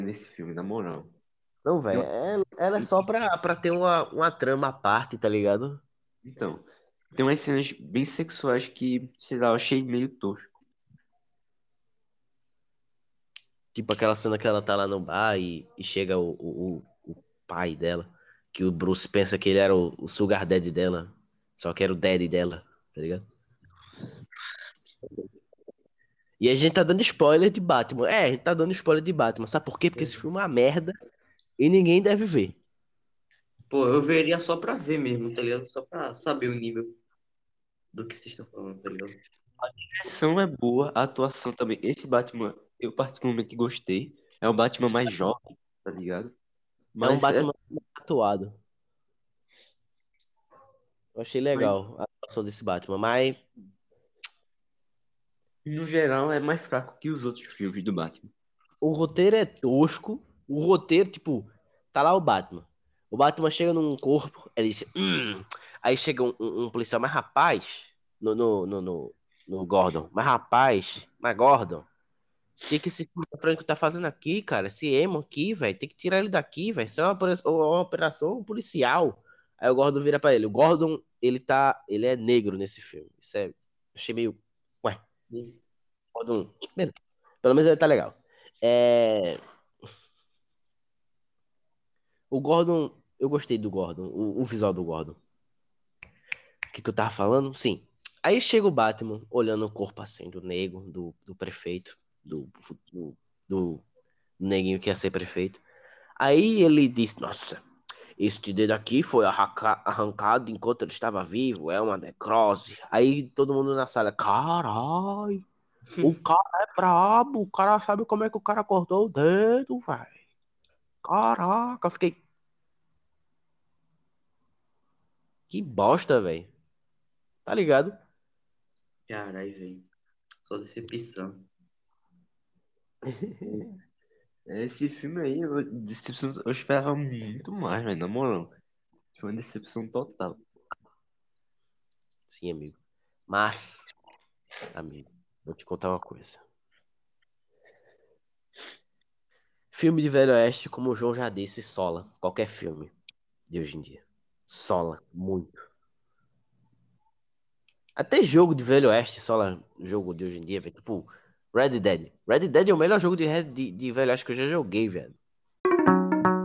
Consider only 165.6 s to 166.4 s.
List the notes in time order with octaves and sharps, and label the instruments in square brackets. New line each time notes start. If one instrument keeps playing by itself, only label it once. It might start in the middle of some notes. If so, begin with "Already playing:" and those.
[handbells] F#4
F4
D#4
[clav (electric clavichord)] F#3 [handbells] C#4
[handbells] D#4
[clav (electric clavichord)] F#3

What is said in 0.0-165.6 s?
nesse filme, na moral. Não, velho, ela, ela é só pra, pra ter uma, uma trama à parte, tá ligado? Então, tem umas cenas bem sexuais que, sei lá, eu achei meio tosco. Tipo aquela cena que ela tá lá no bar e, e chega o, o, o- pai dela, que o Bruce pensa que ele era o, o sugar daddy dela, só que era o daddy dela, tá ligado? E a gente tá dando spoiler de Batman. É, a gente tá dando spoiler de Batman. Sabe por quê? Porque esse filme é uma merda e ninguém deve ver. Pô, eu veria só pra ver mesmo, tá ligado? Só pra saber o nível do que vocês estão falando, tá ligado? A direção é boa, a atuação também. Esse Batman, eu particularmente gostei. É um Batman mais jovem, tá ligado? é Mas um Batman atuado. Eu achei legal a atuação desse Batman, mas no geral, é mais fraco que os outros filmes do Batman. o roteiro é tosco. O roteiro, tipo, tá lá o Batman. O Batman chega num corpo, ele diz, hum. Aí chega um, um- um policial, mas rapaz, no, no, no, no, no Gordon, mas rapaz, mas Gordon, o que que esse Franco tá fazendo aqui, cara? Esse emo aqui, velho, tem que tirar ele daqui, velho. Isso é uma operação, uma operação policial. Aí o Gordon vira pra ele. O Gordon, ele tá, ele é negro nesse filme. Isso é, achei meio, ué. Gordon, beleza. Pelo menos ele tá legal. É... O Gordon, eu gostei do Gordon, o, o visual do Gordon. O que, que eu tava falando? Sim. Aí chega o Batman olhando o corpo assim do nego, do, do prefeito, do, do, do neguinho que ia ser prefeito. Aí ele diz: Nossa, este dedo aqui foi arranca- arrancado enquanto ele estava vivo, é uma necrose. Aí todo mundo na sala: Carai, o cara é brabo, o cara sabe como é que o cara cortou o dedo, velho. Caraca, eu fiquei. Que bosta, velho. Tá ligado? Caralho, velho. Só decepção. Esse filme aí, eu, decepção, eu esperava muito mais, velho, na moral. Foi uma decepção total. Sim, amigo. Mas, amigo, vou te contar uma coisa. Filme de Velho Oeste, como o João já disse, sola. Qualquer filme de hoje em dia. Sola muito. Até jogo de Velho Oeste sola jogo de hoje em dia, velho. Tipo, Red Dead. Red Dead é o melhor jogo de, Red- de, de Velho Oeste que eu já joguei, velho.